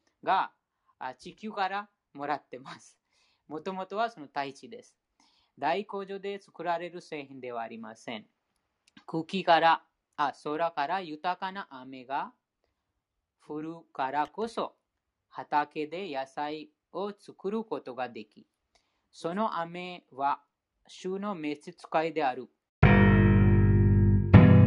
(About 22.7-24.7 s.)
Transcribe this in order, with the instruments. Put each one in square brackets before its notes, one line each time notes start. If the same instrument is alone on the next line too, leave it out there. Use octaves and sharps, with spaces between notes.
[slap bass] G1 A#2
G2 B2 E3 G#3